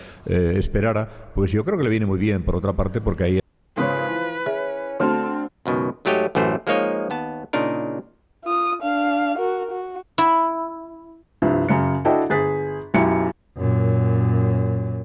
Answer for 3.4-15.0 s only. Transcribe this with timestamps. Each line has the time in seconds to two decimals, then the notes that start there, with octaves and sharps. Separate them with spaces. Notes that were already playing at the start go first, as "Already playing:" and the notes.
3.77 G#1 C#3 F3 B4 C#5
4.08 E3
4.46 C#4 G#4 C#5 E5
5.00 D3 A3 C4 F#4 A4 C6 F6
5.66 C#2 F#2 B2 D#3
6.05 G#2 F#3 A3 G4 C#5 D#5
6.35 A1 F#2 E3 A3 C5
6.67 F3 G#3 A#3 D#4 C#5 D#5
7.10 D#2 B3 A5
7.53 A#2 C#3 D4 D#4 A#4
8.44 F4 D#6
8.82 D4 F5
9.38 F#4 A#4
9.71 F#4
10.18 E4
11.42 C2 G2 F3
11.69 F#2 C#3 C#7
12.05 D4 E4 F#4 A4 D#5 G5
12.30 G1 G#4 A6 B6
12.94 B1 F#2 E4 G4 C#7
13.57 F#2 A#2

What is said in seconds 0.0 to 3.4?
eh, esperara, pues yo creo que le viene muy bien, por otra parte, porque hay